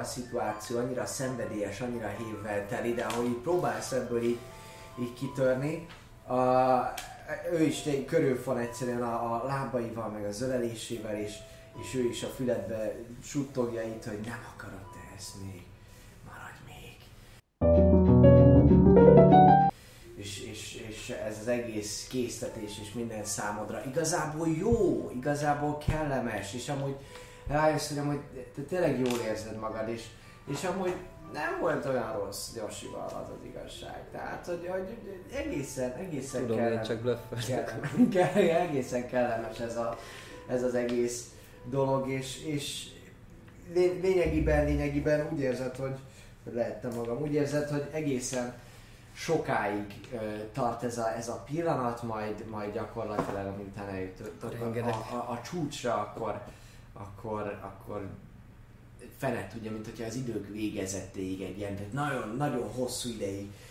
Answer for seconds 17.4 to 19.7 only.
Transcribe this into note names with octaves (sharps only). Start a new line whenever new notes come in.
E2 D5
F#3
F#3
B2
E1 C#5
C#3
D2
F#3
F#3 G4
A#4
D3
B4
F#3 E5
D3 F#5
G5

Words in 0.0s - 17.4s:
szituáció annyira szenvedélyes, annyira hívvel teli, de ahogy így próbálsz ebből így, így kitörni, a, ő is té- körül van egyszerűen a, a lábaival, meg a zölelésével, és, és ő is a füledbe suttogja itt, hogy nem akarod te ezt még, maradj még.